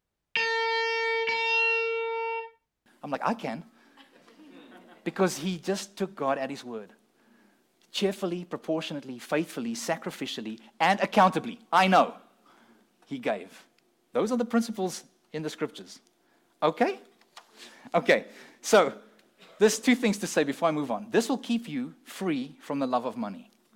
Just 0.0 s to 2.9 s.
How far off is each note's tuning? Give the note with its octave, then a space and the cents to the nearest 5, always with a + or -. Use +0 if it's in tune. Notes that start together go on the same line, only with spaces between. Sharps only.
A#4 -45
A#4 -40